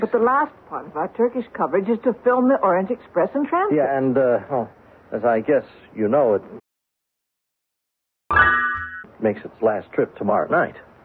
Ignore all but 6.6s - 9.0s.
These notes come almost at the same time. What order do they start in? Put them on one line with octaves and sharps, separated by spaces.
D6 E6 G#6 F#6 A#6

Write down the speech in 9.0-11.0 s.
makes its last trip tomorrow night.